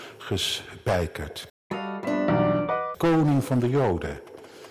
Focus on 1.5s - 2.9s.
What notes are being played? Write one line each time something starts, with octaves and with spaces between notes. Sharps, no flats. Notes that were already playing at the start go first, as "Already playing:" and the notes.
G3 F#4 A4 D#5 F5
F2 G3 B3 D4 E5
B1 E2 G2 D5
B4 D#5 F#5 D6